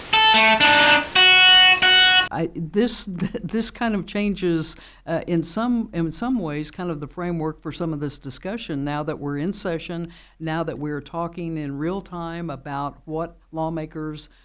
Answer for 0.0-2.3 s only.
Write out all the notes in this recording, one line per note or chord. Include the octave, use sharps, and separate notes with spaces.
A4
A3
D4 D#4
F#4
F#4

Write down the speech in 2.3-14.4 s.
I, this this kind of changes uh, in some in some ways kind of the framework for some of this discussion. Now that we're in session, now that we're talking in real time about what lawmakers